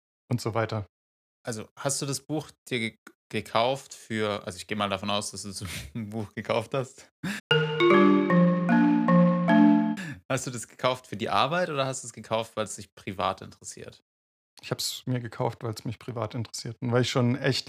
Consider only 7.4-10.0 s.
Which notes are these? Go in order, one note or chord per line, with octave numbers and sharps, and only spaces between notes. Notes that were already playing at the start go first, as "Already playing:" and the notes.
D#3 A#4
F4
G3 D4 G4
F3
A#3 D4
F3
A3 D4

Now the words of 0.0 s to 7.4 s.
und so weiter. Also hast du das Buch dir ge gekauft für, also ich gehe mal davon aus, dass du ein Buch gekauft hast.